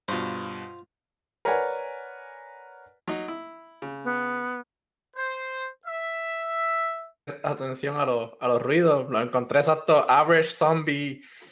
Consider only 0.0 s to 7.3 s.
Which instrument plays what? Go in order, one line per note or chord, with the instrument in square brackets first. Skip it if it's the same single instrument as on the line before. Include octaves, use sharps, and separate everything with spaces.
[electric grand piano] G2 B2 [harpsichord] F4 C5
[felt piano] A#4 B4 C#5 D5 F#5 G#5
[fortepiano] F#3 D#4
E4
C#3
[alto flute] B3
[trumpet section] C5
E5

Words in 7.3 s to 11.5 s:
atención a, los, a los ruidos. Lo encontré exacto, average zombie.